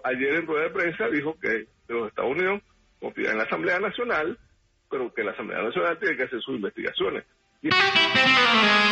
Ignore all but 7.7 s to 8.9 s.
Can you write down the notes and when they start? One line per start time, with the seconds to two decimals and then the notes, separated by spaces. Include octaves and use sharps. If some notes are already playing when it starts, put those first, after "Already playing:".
7.71 F#4
7.80 G4
7.96 E4
8.16 C4
8.27 C4
8.38 B3
8.46 A#3
8.55 A3
8.63 G#3